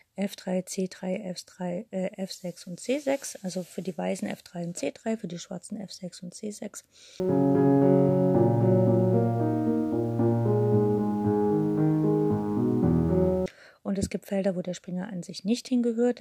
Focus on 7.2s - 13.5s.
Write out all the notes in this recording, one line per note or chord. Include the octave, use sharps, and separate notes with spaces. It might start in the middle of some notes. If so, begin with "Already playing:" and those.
Already playing: F#3
C#3
C#3
F#3
C#3
A#2
F#3
A#2
A#3
D#4
A#3
A#2
A#2
G#3
G#2
G#3
G#2
D#3
D#3
G#3
G#2
B2
E2
F#3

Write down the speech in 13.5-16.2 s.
Und es gibt Felder, wo der Springer an sich nicht hingehört.